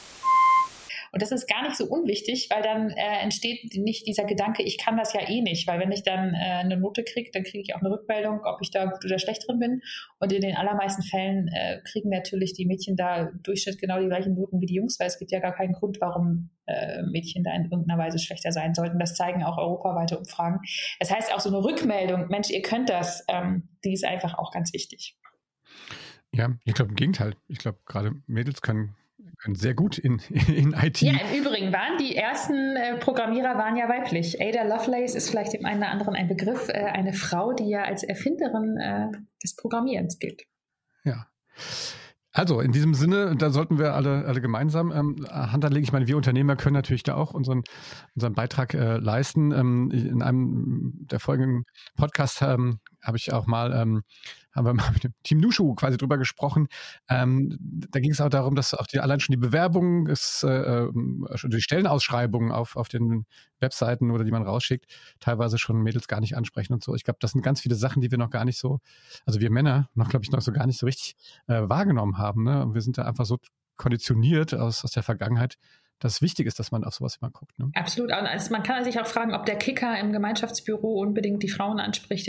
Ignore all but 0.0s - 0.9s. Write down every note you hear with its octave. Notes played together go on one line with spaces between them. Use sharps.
C6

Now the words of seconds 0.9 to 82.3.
Und das ist gar nicht so unwichtig, weil dann äh, entsteht nicht dieser Gedanke, ich kann das ja eh nicht, weil wenn ich dann äh, eine Note kriege, dann kriege ich auch eine Rückmeldung, ob ich da gut oder schlecht drin bin. Und in den allermeisten Fällen äh, kriegen natürlich die Mädchen da Durchschnitt genau die gleichen Noten wie die Jungs, weil es gibt ja gar keinen Grund, warum äh, Mädchen da in irgendeiner Weise schlechter sein sollten. Das zeigen auch europaweite Umfragen. Das heißt, auch so eine Rückmeldung Mensch, ihr könnt das, ähm, die ist einfach auch ganz wichtig. Ja, ich glaube im Gegenteil. Ich glaube, gerade Mädels können, können sehr gut in, in IT. Ja, im Übrigen waren die ersten äh, Programmierer waren ja weiblich. Ada Lovelace ist vielleicht dem einen oder anderen ein Begriff, äh, eine Frau, die ja als Erfinderin äh, des Programmierens gilt. Ja. Also in diesem Sinne, da sollten wir alle, alle gemeinsam ähm, Hand anlegen. Ich meine, wir Unternehmer können natürlich da auch unseren, unseren Beitrag äh, leisten. Ähm, in einem der folgenden Podcasts ähm, habe ich auch mal ähm, haben wir mal mit dem Team Nushu quasi drüber gesprochen. Ähm, da ging es auch darum, dass auch die, allein schon die Bewerbung, ist, äh, die Stellenausschreibungen auf, auf den Webseiten oder die man rausschickt, teilweise schon Mädels gar nicht ansprechen und so. Ich glaube, das sind ganz viele Sachen, die wir noch gar nicht so, also wir Männer noch, glaube ich, noch so gar nicht so richtig äh, wahrgenommen haben. Ne? Wir sind da einfach so konditioniert aus, aus der Vergangenheit, dass es wichtig ist, dass man auf sowas immer guckt. Ne? Absolut. Also man kann sich auch fragen, ob der Kicker im Gemeinschaftsbüro unbedingt die Frauen anspricht,